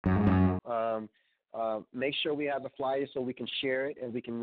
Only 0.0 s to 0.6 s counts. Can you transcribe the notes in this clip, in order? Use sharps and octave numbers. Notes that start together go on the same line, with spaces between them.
F#2
G#2
F#2